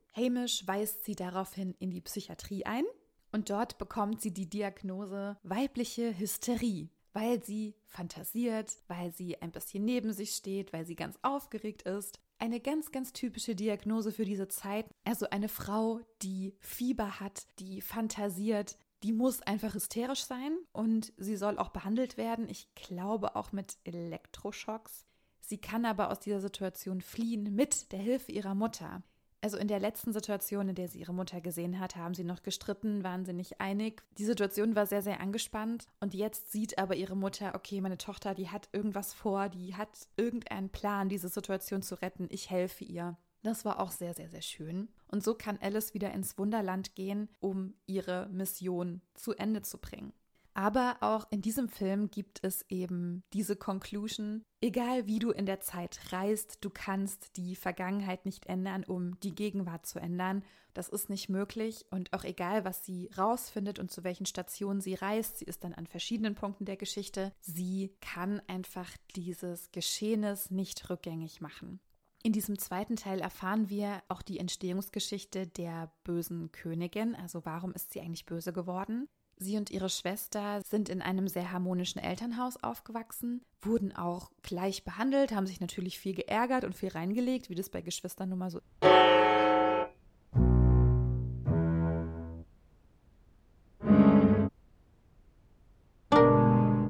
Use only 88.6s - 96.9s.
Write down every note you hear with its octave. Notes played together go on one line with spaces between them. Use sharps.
G#2 F#3 A3
B1
E2
D2 G2 G#3 A3 C#4
G1 B2 G#3 D4 A#4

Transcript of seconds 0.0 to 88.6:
Hamish weist sie daraufhin in die Psychiatrie ein und dort bekommt sie die Diagnose weibliche Hysterie, weil sie fantasiert, weil sie ein bisschen neben sich steht, weil sie ganz aufgeregt ist. Eine ganz, ganz typische Diagnose für diese Zeit. Also eine Frau, die Fieber hat, die fantasiert, die muss einfach hysterisch sein und sie soll auch behandelt werden. Ich glaube auch mit Elektroschocks. Sie kann aber aus dieser Situation fliehen mit der Hilfe ihrer Mutter. Also in der letzten Situation, in der sie ihre Mutter gesehen hat, haben sie noch gestritten, waren sie nicht einig. Die Situation war sehr, sehr angespannt und jetzt sieht aber ihre Mutter, okay, meine Tochter, die hat irgendwas vor, die hat irgendeinen Plan, diese Situation zu retten, ich helfe ihr. Das war auch sehr, sehr, sehr schön. Und so kann Alice wieder ins Wunderland gehen, um ihre Mission zu Ende zu bringen. Aber auch in diesem Film gibt es eben diese Conclusion, egal wie du in der Zeit reist, du kannst die Vergangenheit nicht ändern, um die Gegenwart zu ändern. Das ist nicht möglich und auch egal, was sie rausfindet und zu welchen Stationen sie reist, sie ist dann an verschiedenen Punkten der Geschichte, sie kann einfach dieses Geschehnis nicht rückgängig machen. In diesem zweiten Teil erfahren wir auch die Entstehungsgeschichte der bösen Königin, also warum ist sie eigentlich böse geworden. Sie und ihre Schwester sind in einem sehr harmonischen Elternhaus aufgewachsen, wurden auch gleich behandelt, haben sich natürlich viel geärgert und viel reingelegt, wie das bei Geschwistern nun mal so